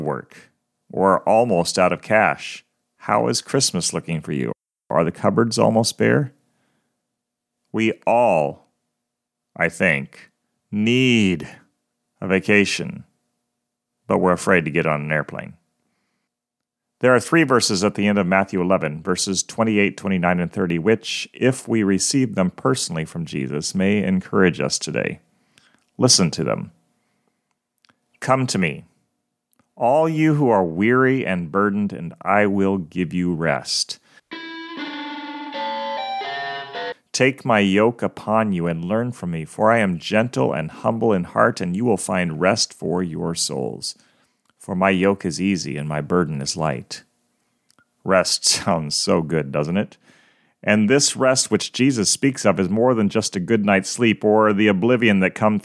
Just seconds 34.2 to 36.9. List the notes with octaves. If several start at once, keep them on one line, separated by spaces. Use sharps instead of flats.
E4
C#4 D4
C#5 A5
G5
G#4 F5
B4 F5